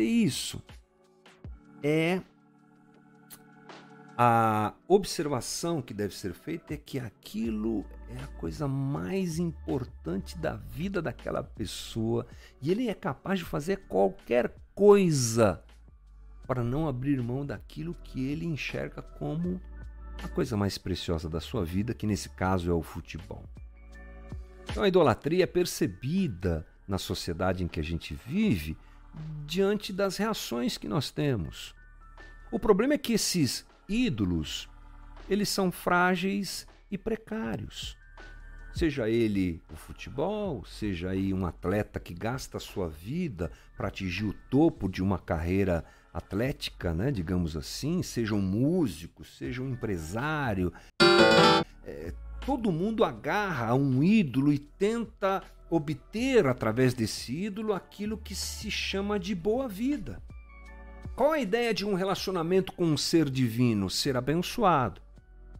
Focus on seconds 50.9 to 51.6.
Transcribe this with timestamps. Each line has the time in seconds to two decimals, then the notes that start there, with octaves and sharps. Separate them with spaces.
51.00 G3 F4
51.18 A2 B4
51.31 B4
51.37 E3 G3
51.43 A4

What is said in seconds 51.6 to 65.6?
é, todo mundo agarra a um ídolo e tenta obter através desse ídolo aquilo que se chama de boa vida. Qual a ideia de um relacionamento com um ser divino? Ser abençoado.